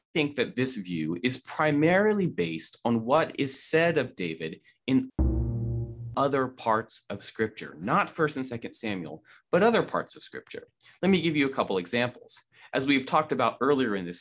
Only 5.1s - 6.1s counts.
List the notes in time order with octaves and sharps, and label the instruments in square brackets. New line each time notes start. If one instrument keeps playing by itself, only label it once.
[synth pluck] C2 [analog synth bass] A#2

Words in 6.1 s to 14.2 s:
other parts of Scripture, not 1st and 2nd Samuel, but other parts of Scripture. Let me give you a couple examples. As we've talked about earlier in this